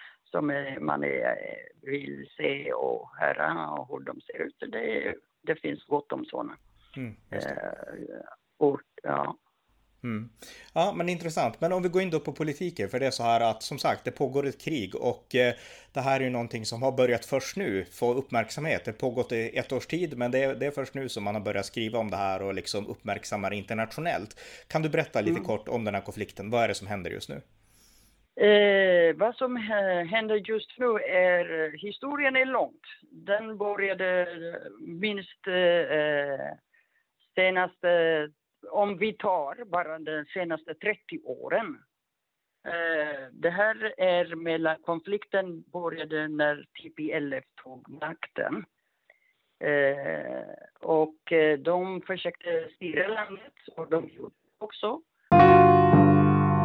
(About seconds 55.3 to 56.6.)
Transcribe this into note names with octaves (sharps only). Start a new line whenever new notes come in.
G2 D3 F4
F#4
F4
G2 D3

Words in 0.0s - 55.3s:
som uh, man är, vill se och höra och hur de ser ut. Det, det finns gott om sådana. Mm, och, ja. Mm. Ja, men intressant. Men om vi går in då på politiken, för det är så här att som sagt, det pågår ett krig och eh, det här är ju någonting som har börjat först nu få uppmärksamhet. Det har pågått i ett års tid, men det är, det är först nu som man har börjat skriva om det här och liksom uppmärksamma det internationellt. Kan du berätta lite mm. kort om den här konflikten? Vad är det som händer just nu? Eh, vad som händer just nu är, historien är långt. Den började minst eh, senaste om vi tar bara de senaste 30 åren. Eh, det här är mellan, konflikten började när TPLF tog makten. Eh, och eh, de försökte styra landet och de gjorde det också.